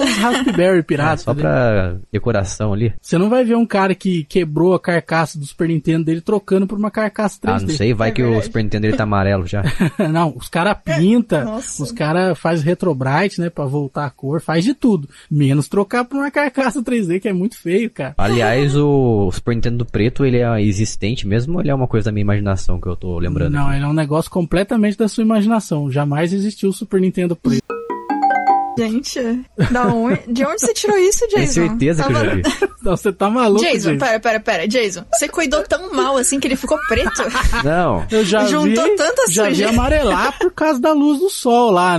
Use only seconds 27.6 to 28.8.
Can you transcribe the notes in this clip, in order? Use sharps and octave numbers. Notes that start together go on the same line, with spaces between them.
A#4
F4
D4 G#5
G5
C#5 F#5
F4 G5